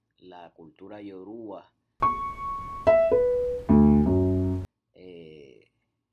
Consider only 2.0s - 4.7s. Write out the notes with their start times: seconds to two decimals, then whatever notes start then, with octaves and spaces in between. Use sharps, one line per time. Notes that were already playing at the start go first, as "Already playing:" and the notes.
2.02 C#6
2.87 E5
3.11 B4
3.69 D2
4.06 F#2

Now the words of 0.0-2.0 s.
la cultura yoruba